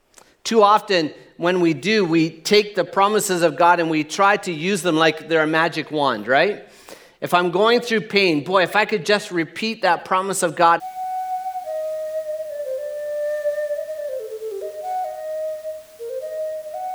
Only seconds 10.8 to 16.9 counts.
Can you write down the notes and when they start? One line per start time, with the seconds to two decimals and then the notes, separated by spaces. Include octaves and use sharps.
10.81 F#5
11.65 D#5
12.50 D5
12.65 C5
12.78 D5
13.77 D#5
13.87 D#5
13.98 D5
14.08 C5
14.20 A4
14.30 A4
14.41 A4
14.51 G4
14.61 D#5
14.83 F#5
15.05 D#5
15.99 A#4
16.10 C5
16.21 D#5
16.65 D#5
16.74 F#5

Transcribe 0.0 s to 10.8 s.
Too often, when we do, we take the promises of God and we try to use them like they're a magic wand, right? If I'm going through pain, boy, if I could just repeat that promise of God